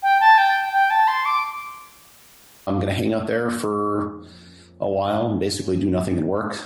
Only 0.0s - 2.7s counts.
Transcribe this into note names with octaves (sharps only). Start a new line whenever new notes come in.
G5
A5
G5
G5
A5
C6
D6